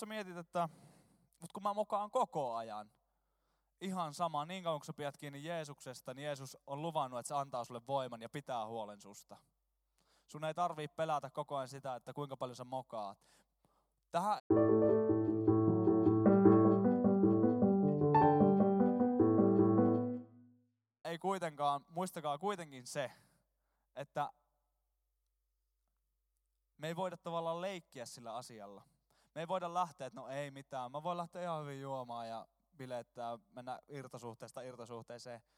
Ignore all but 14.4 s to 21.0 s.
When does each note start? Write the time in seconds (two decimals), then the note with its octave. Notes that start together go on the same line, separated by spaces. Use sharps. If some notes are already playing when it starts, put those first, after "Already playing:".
14.50 A2
14.56 D5
14.69 A3
14.82 D5
14.89 A3
15.09 A2
15.27 A2
15.47 A2
15.68 F#3
15.87 A2
16.06 A2
16.26 G3
16.45 A2
16.65 G3
16.84 B3
17.04 G3
17.23 A2
17.43 B3
17.62 G3
17.83 D3
18.01 D3
18.14 A5
18.21 D3 G5
18.40 G3
18.60 G3
18.80 B3
19.00 B3
19.19 A2
19.38 G3
19.59 A2
19.78 B3